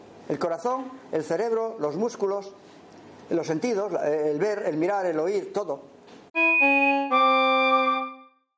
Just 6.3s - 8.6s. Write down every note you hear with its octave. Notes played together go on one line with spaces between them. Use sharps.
E4 D#7
C#4
C4 D6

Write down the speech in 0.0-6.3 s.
El corazón, el cerebro, los músculos, los sentidos, el ver, el mirar, el oír, todo.